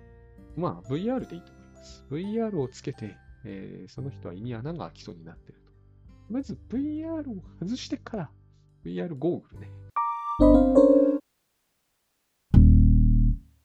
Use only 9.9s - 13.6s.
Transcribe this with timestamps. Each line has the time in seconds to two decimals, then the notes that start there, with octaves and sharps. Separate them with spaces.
9.96 A#5 D6
10.39 G1 B3 D4 C5 D#5 B5
10.54 C4 C5 F5
10.75 C#4 D4 A#4 C5 C#5
12.54 D#1